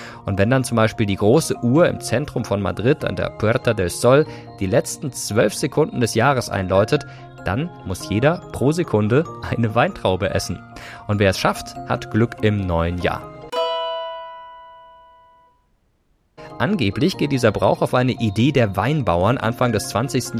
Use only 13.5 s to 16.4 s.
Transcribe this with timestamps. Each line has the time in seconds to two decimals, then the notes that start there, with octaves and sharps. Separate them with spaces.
13.52 B4 E5